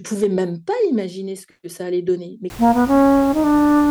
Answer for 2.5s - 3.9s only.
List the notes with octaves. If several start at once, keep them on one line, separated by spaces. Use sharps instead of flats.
A#3
B3
C#4
D#4
D4